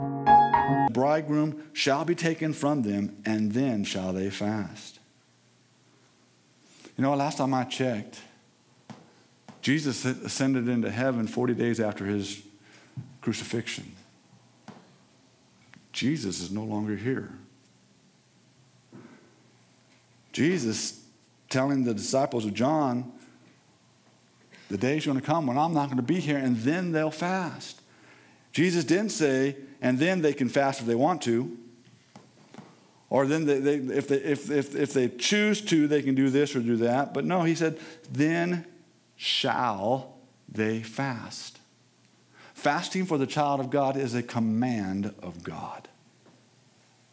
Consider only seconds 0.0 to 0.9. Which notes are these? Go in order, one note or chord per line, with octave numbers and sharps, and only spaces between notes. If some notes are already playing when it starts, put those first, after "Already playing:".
Already playing: C#3 A#3
A#3 G#5
A#5
C#3